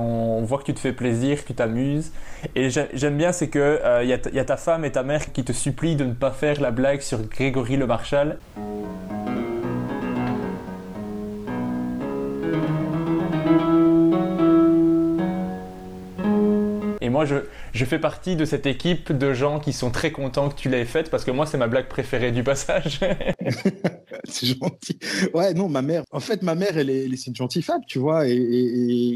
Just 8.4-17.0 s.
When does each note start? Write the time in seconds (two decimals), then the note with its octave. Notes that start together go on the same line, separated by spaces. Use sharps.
8.56 G#2
8.83 F#2
9.10 G#2
9.27 B2
9.36 A#2
9.63 B1 B2
9.88 C#2 C#3
10.01 B1 B2
10.15 B1 B2
10.29 G#2
10.42 F#2
10.67 F#2
10.95 G#2
11.47 B1 B2
12.01 C#2 C#3
12.43 E3
12.53 D#2 D#3
12.63 C#3
12.67 D#2 D#3
12.80 F#2
12.93 E2 E3
13.06 E2 E3
13.19 F#2 F#3
13.32 D#3 D#4
13.46 E3 E4
13.59 E3 E4
14.12 F#3 F#4
14.39 E3 E4
15.18 F#2 F#3
16.19 F#3
16.24 G#2 G#3
16.82 G#3